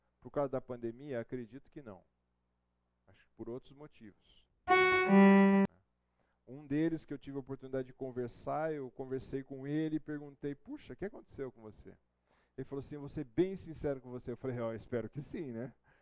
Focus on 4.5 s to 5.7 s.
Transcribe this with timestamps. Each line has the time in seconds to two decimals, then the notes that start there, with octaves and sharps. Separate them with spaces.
4.69 F#4
5.08 G3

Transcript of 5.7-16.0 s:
Né? Um deles que eu tive a oportunidade de conversar, eu conversei com ele e perguntei: Puxa, o que aconteceu com você? Ele falou assim: Vou ser bem sincero com você. Eu falei: oh, espero que sim, né?